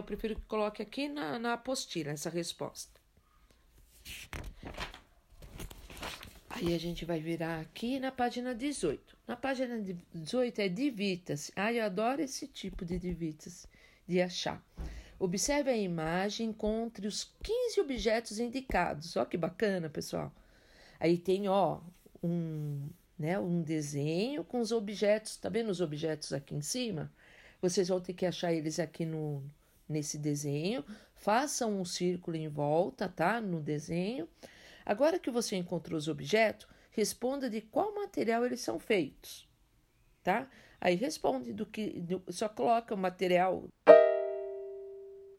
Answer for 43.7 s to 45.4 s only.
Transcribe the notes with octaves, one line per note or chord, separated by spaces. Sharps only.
G4 A#4 D#5 E5